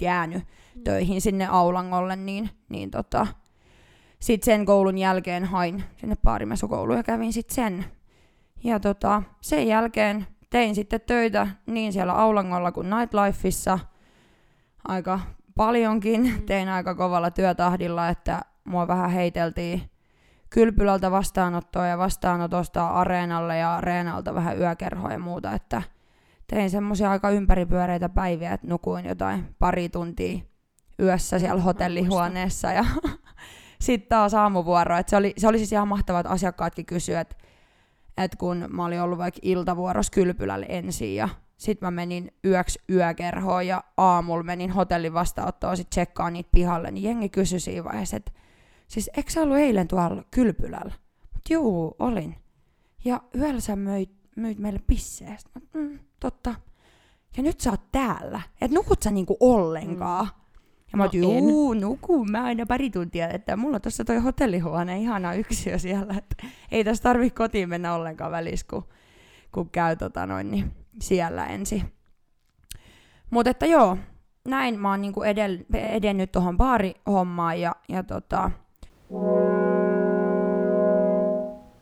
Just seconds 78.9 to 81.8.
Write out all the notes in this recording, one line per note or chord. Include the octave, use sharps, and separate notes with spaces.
F#3 G#3 B3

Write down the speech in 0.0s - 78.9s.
jäänyt mm. töihin sinne Aulangolle, niin, niin tota, sitten sen koulun jälkeen hain sinne paarimesukouluun ja kävin sitten sen. Ja tota, sen jälkeen tein sitten töitä niin siellä Aulangolla kuin Nightlifeissa aika paljonkin. Mm. Tein aika kovalla työtahdilla, että mua vähän heiteltiin kylpylältä vastaanottoa ja vastaanotosta areenalle ja areenalta vähän yökerhoa ja muuta, että tein semmoisia aika ympäripyöreitä päiviä, että nukuin jotain pari tuntia yössä siellä hotellihuoneessa ja sitten taas aamuvuoro. Et se, oli, se oli siis ihan mahtavaa, että asiakkaatkin kysyivät, että et kun mä olin ollut vaikka iltavuorossa kylpylällä ensin ja sitten mä menin yöksi yökerhoon ja aamulla menin hotellin vastaanottoon sit tsekkaan niitä pihalle, niin jengi kysyi siinä vaiheessa, että Siis eikö sä ollut eilen tuolla kylpylällä? Mut juu, olin. Ja yöllä sä möit, myit meille pisseestä. Mm, totta. Ja nyt sä oot täällä. Et nukut sä niinku ollenkaan. Mm. Ja mä No otin, en. uu, nukun mä aina pari tuntia, että mulla on tuossa toi hotellihuone, ihana yksiö siellä, että ei tässä tarvi kotiin mennä ollenkaan välissä, kun, kun käy tota noin, niin siellä ensin. Mutta että joo, näin mä oon niinku edel, edennyt tuohon baarihommaan ja, ja tota,